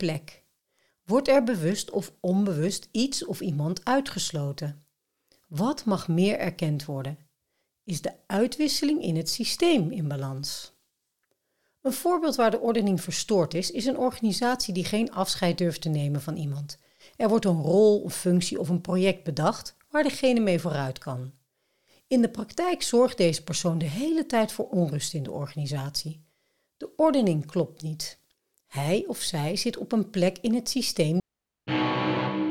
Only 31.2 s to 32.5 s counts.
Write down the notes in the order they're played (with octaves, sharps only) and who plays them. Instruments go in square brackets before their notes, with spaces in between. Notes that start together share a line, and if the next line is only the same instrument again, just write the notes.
[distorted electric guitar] C2 B2 [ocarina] D#4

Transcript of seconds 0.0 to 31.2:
plek? Wordt er bewust of onbewust iets of iemand uitgesloten? Wat mag meer erkend worden? Is de uitwisseling in het systeem in balans? Een voorbeeld waar de ordening verstoord is, is een organisatie die geen afscheid durft te nemen van iemand. Er wordt een rol, een functie of een project bedacht waar degene mee vooruit kan. In de praktijk zorgt deze persoon de hele tijd voor onrust in de organisatie. De ordening klopt niet. Hij of zij zit op een plek in het systeem